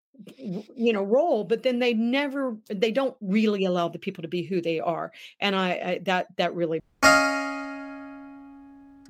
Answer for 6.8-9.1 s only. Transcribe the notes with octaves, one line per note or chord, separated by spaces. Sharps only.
C#4 D#5 F5